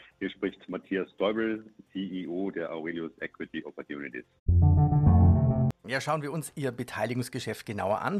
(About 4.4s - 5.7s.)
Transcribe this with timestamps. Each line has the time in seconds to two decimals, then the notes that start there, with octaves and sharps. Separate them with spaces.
4.48 F2
4.62 D3
4.77 D3
4.92 D3
5.06 F2 A3
5.21 C3
5.35 C3
5.50 C3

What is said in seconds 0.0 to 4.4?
Hier spricht Matthias Däubel, CEO der Aurelius Equity Opportunities.